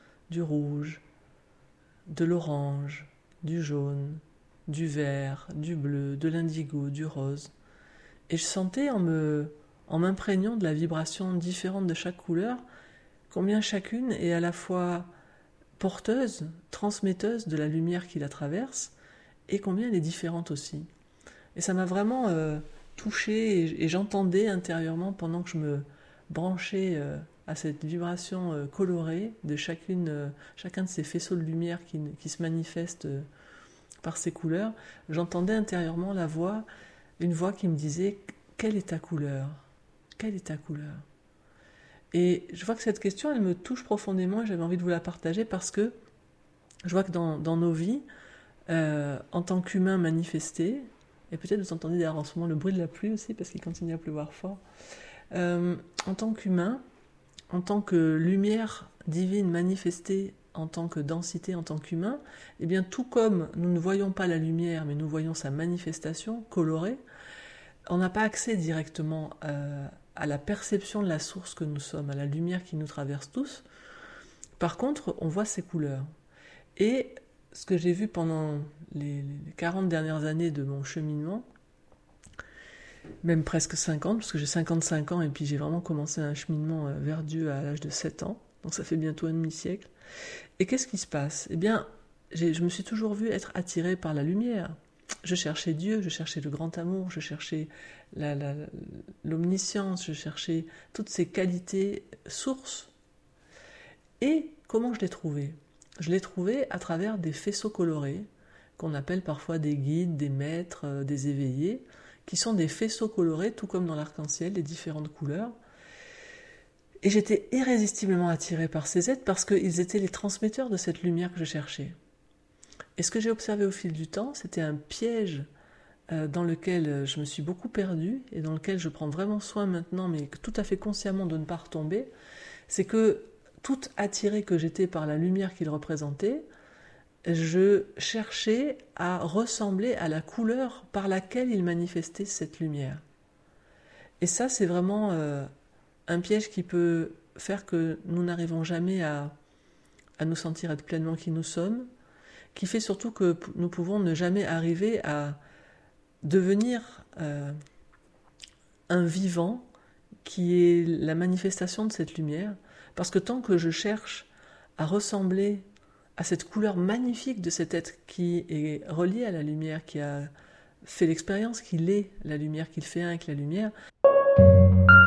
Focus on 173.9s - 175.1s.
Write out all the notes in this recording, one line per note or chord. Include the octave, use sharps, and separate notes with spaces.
C#5
F#2
F6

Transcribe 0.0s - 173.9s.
du rouge, de l'orange, du jaune, du vert, du bleu, de l'indigo, du rose. Et je sentais en me, en m'imprégnant de la vibration différente de chaque couleur, combien chacune est à la fois porteuse, transmetteuse de la lumière qui la traverse, et combien elle est différente aussi. Et ça m'a vraiment euh, touché et, j'entendais intérieurement pendant que je me branchais euh, à cette vibration euh, colorée de chacune, euh, chacun de ces faisceaux de lumière qui, se manifestent euh, par ces couleurs, j'entendais intérieurement la voix, une voix qui me disait quelle est ta couleur? Quelle est ta couleur? Et je vois que cette question, elle me touche profondément et j'avais envie de vous la partager parce que je vois que dans, nos vies, en tant qu'humains manifestés, et peut-être vous entendez d'ailleurs en ce moment le bruit de la pluie aussi parce qu'il continue à pleuvoir fort, en tant qu'humains, en tant que lumière divine manifestée en tant que densité, en tant qu'humain, eh bien tout comme nous ne voyons pas la lumière, mais nous voyons sa manifestation colorée, on n'a pas accès directement euh, à la perception de la source que nous sommes, à la lumière qui nous traverse tous. Par contre, on voit ses couleurs. Et ce que j'ai vu pendant les, les 40 dernières années de mon cheminement, même presque 50, parce que j'ai 55 ans et puis j'ai vraiment commencé un cheminement euh, vers Dieu à l'âge de 7 ans, donc ça fait bientôt un demi-siècle. Et qu'est-ce qui se passe? Eh bien, je me suis toujours vu être attiré par la lumière. Je cherchais Dieu, je cherchais le grand amour, je cherchais l'omniscience, je cherchais toutes ces qualités sources. Et comment je l'ai trouvé Je l'ai trouvé à travers des faisceaux colorés, qu'on appelle parfois des guides, des maîtres, euh, des éveillés, qui sont des faisceaux colorés, tout comme dans l'arc-en-ciel, les différentes couleurs. Et j'étais irrésistiblement attirée par ces êtres parce qu'ils étaient les transmetteurs de cette lumière que je cherchais. Et ce que j'ai observé au fil du temps, c'était un piège euh, dans lequel je me suis beaucoup perdue et dans lequel je prends vraiment soin maintenant, mais tout à fait consciemment de ne pas retomber, c'est que toute attirée que j'étais par la lumière qu'il représentait, je cherchais à ressembler à la couleur par laquelle il manifestait cette lumière. Et ça, c'est vraiment euh, un piège qui peut faire que nous n'arrivons jamais à, à nous sentir être pleinement qui nous sommes, qui fait surtout que nous pouvons ne jamais arriver à devenir euh, un vivant qui est la manifestation de cette lumière, parce que tant que je cherche à ressembler à cette couleur magnifique de cet être qui est relié à la lumière, qui a fait l'expérience qu'il est la lumière, qu'il fait avec la lumière,